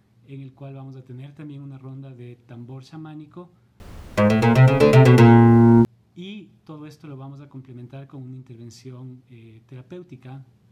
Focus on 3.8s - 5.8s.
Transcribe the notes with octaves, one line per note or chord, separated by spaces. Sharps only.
G#2
A2
A#2
C3
C#3
D2 D3
C3
B2
A#2